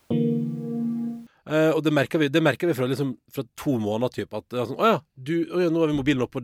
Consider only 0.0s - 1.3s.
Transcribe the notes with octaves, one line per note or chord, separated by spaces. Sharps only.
D3 E3 A#3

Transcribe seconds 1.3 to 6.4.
Uh, og det merker vi, det merker vi fra, liksom, fra to måneder, typ. At det er sånn Å ja, du, å ja, nå har vi mobilen oppe, og